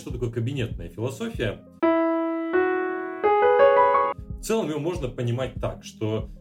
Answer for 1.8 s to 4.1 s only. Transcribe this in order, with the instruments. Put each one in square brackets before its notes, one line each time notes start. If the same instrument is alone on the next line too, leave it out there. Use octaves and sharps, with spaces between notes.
[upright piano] E4
F#4
G#4
B4
C#5
B5
C#6